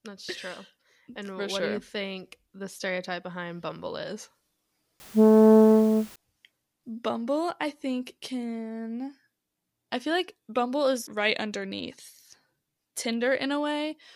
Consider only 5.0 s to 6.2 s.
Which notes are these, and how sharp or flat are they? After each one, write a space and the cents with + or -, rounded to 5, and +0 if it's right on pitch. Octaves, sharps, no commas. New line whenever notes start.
A3 -15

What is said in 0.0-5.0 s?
that's true. And For what do you think the stereotype behind Bumble is?